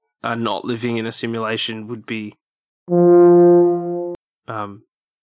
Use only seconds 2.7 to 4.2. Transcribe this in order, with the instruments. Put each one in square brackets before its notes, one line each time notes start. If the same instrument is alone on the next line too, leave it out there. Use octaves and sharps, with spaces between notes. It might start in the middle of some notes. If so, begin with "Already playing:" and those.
[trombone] F3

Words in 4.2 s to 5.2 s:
um